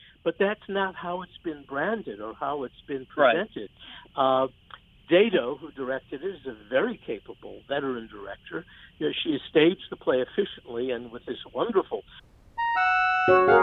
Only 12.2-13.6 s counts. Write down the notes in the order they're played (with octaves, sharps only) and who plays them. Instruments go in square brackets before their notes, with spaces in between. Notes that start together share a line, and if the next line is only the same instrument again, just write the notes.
[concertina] A#5
F#5 E6
[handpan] F#4 C#5
[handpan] G#4 A#4 [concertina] F5 F#5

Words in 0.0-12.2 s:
But that's not how it's been branded or how it's been presented. Right. Uh, Dado, who directed it, is a very capable veteran director. You know, she has staged the play efficiently and with this wonderful,